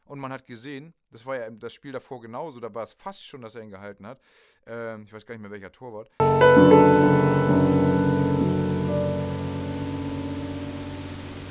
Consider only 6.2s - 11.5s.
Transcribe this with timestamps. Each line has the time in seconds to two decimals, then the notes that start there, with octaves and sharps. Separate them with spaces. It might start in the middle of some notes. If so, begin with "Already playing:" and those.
Already playing: F#1 A4
6.41 B4
6.56 F#2 D3 F#3
6.71 A4
7.03 F#1
7.49 F#2 D3 F#3
7.95 F#1
8.41 F#2 D3 F#3
8.88 D5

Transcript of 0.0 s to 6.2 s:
Und man hat gesehen, das war ja das Spiel davor genauso, da war es fast schon, dass er ihn gehalten hat. Ähm, ich weiß gar nicht mehr, welcher Torwart.